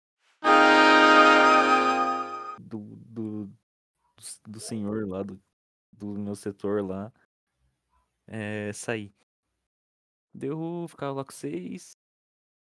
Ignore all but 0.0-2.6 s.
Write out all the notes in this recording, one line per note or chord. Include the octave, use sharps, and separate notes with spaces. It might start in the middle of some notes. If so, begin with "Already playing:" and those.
A#2 C4 D#4 G#4 F5 G5 D#6